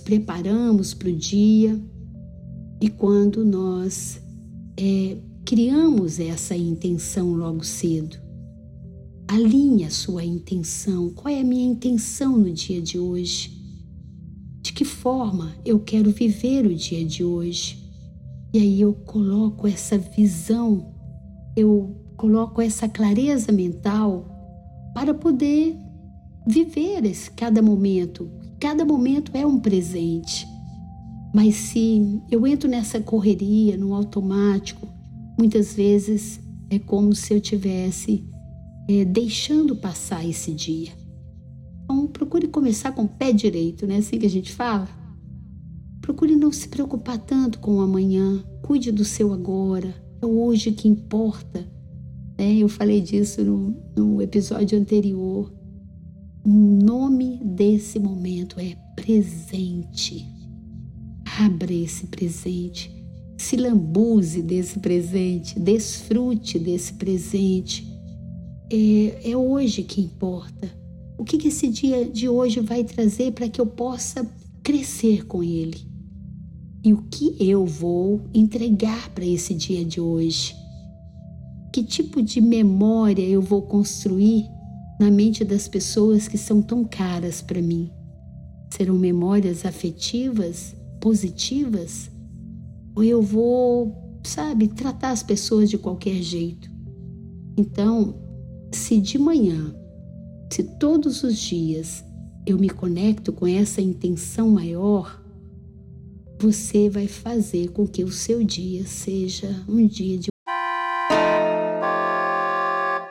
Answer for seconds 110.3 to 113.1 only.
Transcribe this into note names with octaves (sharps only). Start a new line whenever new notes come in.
F4 G5 B5
F3 A3 D#4
F4 G4 C#5